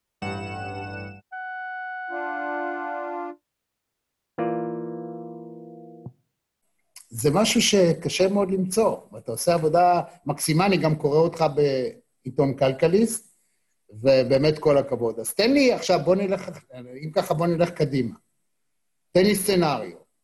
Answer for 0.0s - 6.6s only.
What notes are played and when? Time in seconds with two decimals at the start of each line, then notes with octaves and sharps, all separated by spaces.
0.22 A1 G2 F#5 E7
1.33 F#5
2.10 D4 F4
4.38 E3 A#3 F4 D5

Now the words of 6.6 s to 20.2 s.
זה משהו שקשה מאוד למצוא. ואתה עושה עבודה מקסימה, אני גם קורא אותך בעיתון כלכליסט, ובאמת כל הכבוד. אז תן לי עכשיו, בוא נלך, אם ככה בוא נלך קדימה. תן לי סצנריו.